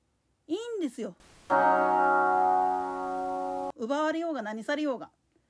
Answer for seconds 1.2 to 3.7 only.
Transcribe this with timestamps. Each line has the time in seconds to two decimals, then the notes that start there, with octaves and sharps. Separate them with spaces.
1.50 F#3 C#4 D#4 F#4